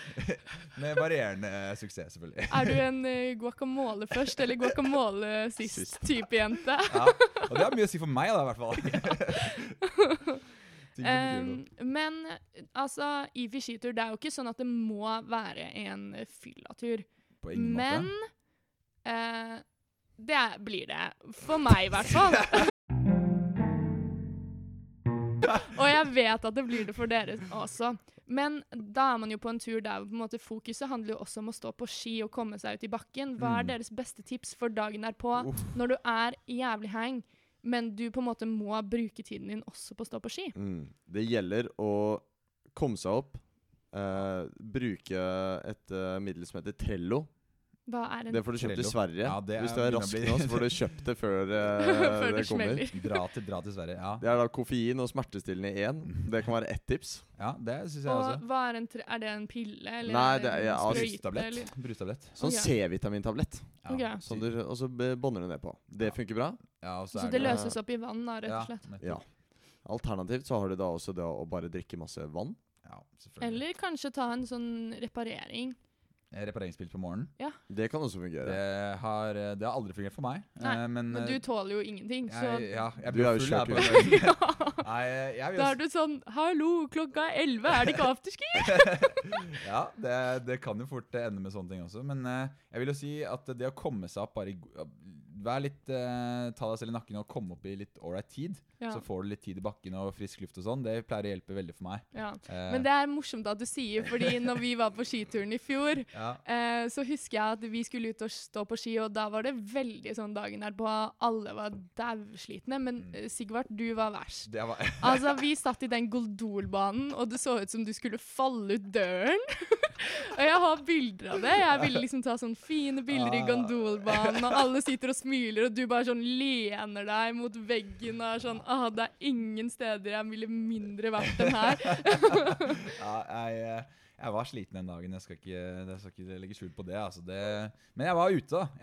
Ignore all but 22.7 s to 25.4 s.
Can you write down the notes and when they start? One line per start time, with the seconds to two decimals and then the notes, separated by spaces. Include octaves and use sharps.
22.90 B1
23.06 F3 G3
23.56 F#1 D#3 A3
25.06 A#2